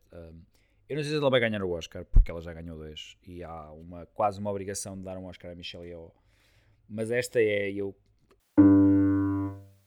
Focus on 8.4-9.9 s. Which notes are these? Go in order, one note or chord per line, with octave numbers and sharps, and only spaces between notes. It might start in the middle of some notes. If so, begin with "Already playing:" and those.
G2